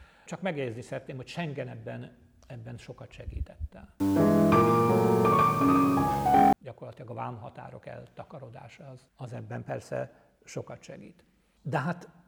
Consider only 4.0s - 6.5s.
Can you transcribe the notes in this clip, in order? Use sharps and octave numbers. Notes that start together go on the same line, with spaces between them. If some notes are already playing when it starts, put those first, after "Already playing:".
Already playing: G2
E3 G#3
A#2 D6
F#3 A3
G#1 D6
C#6
D6
F#2 C#3 D6 D#6
D6
C#2 G#5
F#5
C#3 E3 G#3 B3 G5